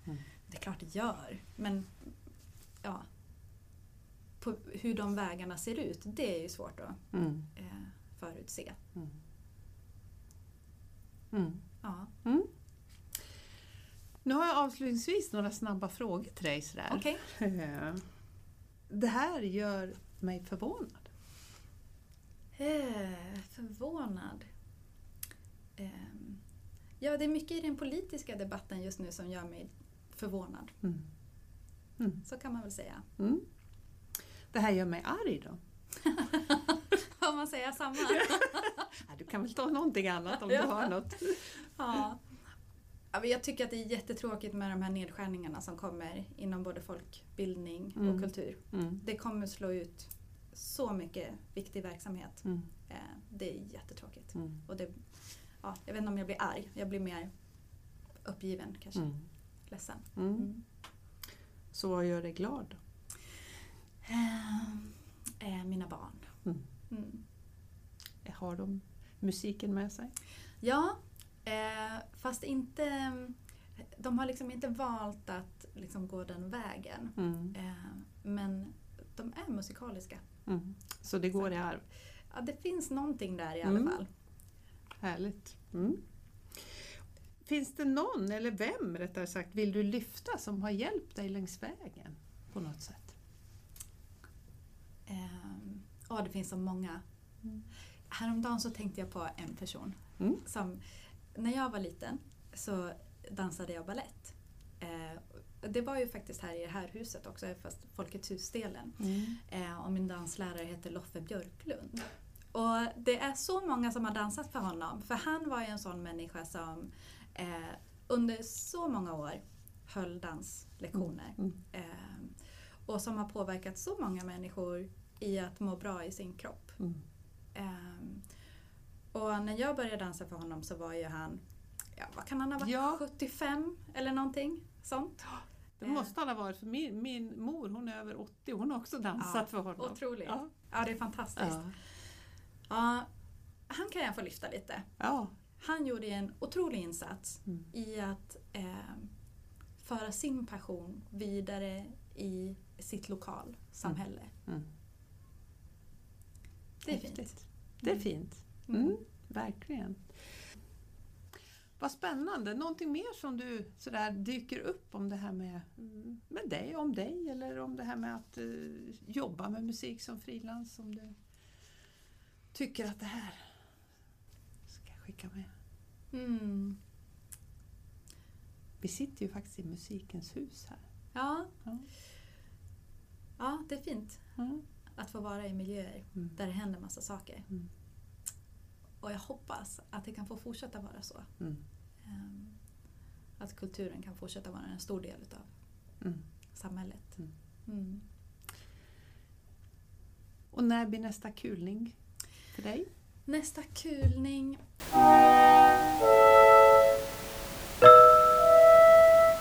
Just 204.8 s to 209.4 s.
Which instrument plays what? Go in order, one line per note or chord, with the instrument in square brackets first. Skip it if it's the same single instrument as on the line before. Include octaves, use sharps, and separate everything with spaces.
[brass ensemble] B2 D#4 [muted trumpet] G5
[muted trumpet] A4 [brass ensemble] C#5 E5
[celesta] B4 D#5 E6
[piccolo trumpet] E5